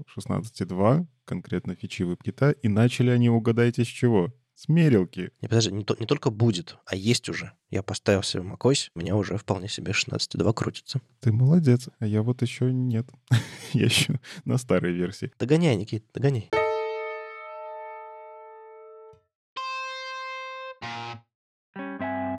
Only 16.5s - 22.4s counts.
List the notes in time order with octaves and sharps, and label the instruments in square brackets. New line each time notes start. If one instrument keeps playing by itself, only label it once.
[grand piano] A4 D#5
[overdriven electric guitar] C5
A#2
[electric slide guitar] G3 C#4
G2 C4 E5 F#5 G#5